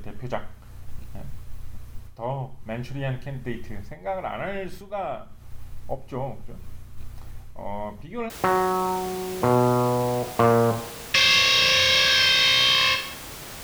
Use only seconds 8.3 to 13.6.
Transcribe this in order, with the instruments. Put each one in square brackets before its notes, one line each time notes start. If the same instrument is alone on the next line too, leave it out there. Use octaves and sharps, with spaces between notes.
[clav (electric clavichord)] F#3
B2
A#2
[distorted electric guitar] C5 C#5